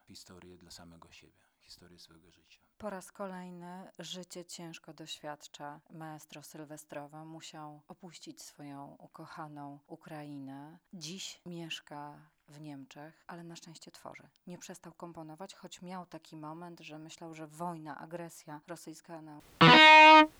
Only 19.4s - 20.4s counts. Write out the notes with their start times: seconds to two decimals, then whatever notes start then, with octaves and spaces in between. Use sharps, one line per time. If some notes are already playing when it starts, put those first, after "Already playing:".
19.62 E3
19.67 B3
19.73 D#4